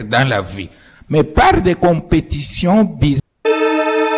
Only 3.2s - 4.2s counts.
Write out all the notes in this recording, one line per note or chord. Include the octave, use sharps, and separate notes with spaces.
D#4 A4 A5 E6 A6 D#7